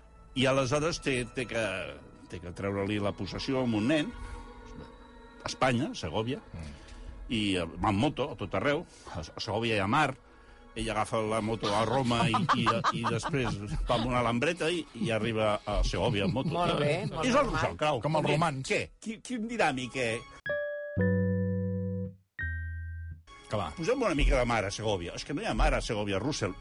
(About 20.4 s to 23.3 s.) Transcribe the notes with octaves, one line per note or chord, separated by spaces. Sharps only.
D5 G#6
G2 F#3 B4 A6
E2 G6 A#6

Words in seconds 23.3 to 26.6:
Clar. Posem una mica de mar a Segovia. És que no hi ha mar a Segovia, Russell.